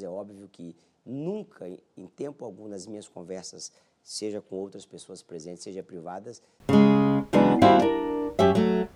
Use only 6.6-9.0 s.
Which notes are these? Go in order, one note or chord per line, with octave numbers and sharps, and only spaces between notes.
C#3 G#3
C#3 E3 F#3 G#3 B3 D4
D#2 G3 C4 E4 F#4 F5
D4 A#4
F#2 G4 C#5 E5
F#3 A3